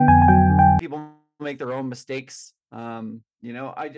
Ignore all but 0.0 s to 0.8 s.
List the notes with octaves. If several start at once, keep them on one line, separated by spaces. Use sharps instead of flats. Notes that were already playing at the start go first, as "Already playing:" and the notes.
Already playing: D3 B3 G5
F2 G#5
G#5
F#3 G5
D3
G5